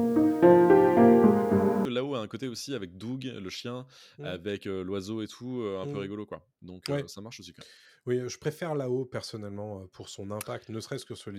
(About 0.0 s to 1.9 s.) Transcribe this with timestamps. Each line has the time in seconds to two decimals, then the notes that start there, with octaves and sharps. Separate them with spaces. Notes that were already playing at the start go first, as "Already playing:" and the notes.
Already playing: A#3
0.16 D#4
0.42 F3
0.70 G4
0.97 A#3
1.24 G#3
1.51 G2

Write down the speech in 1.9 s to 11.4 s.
que là-haut a un côté aussi avec Doug, le chien, Mhm. avec euh, l'oiseau et tout, euh, un peu Mhm. rigolo, quoi. Donc Ouais. euh, ça marche aussi quand même. Oui, euh, je préfère là-haut, personnellement, euh, pour son impact, ne serait-ce que sur les